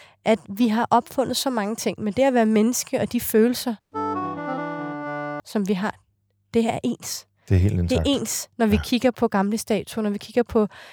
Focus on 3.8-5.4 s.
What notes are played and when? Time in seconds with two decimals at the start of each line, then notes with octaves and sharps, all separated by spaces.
3.94 G2 A4
4.15 F#4
4.22 E3
4.36 D4
4.47 E3 C4
4.57 D4
4.78 D3
5.05 D3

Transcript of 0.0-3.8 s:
at vi har opfundet så mange ting, men det at være menneske og de følelser,